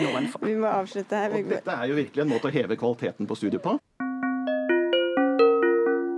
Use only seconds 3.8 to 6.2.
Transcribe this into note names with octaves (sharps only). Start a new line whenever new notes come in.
C4
C4
D#5
F4
C5
C#4
A#4
F4
C#4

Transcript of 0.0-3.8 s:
noen få. Vi må avslutte her. Og dette er jo virkelig en måte å heve kvaliteten på studiet på.